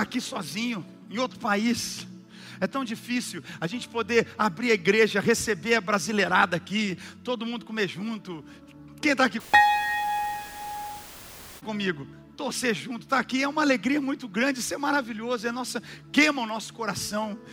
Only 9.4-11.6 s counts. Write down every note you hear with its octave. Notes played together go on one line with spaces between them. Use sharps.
G#5 A#6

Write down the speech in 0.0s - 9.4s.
aqui sozinho, em outro país. É tão difícil a gente poder abrir a igreja, receber a brasileirada aqui, todo mundo comer junto. Quem está aqui